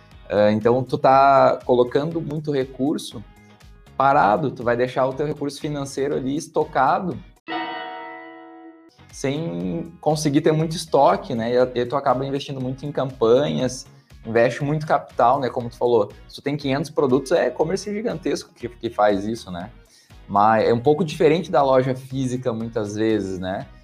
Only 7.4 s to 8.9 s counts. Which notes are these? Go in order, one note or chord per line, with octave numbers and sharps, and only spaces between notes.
E4 A#4 F#5